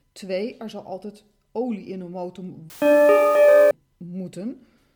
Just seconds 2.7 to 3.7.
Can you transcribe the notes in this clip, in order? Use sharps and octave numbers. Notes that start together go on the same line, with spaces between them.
D4 D5
G#4
G#4 D5
C5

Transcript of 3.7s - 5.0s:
moeten.